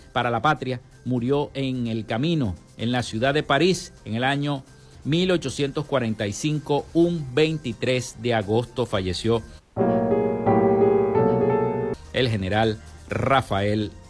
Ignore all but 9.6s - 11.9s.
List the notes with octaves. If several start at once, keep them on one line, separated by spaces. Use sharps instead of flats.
B1 A2 F#3 A#3
G#4
B1 A2 F#3 A#3 G4
G#4
C2 B2 F#3 A#3 A4
G#4
A4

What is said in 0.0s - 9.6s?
para la patria murió en el camino, en la ciudad de París, en el año 1845, un 23 de agosto falleció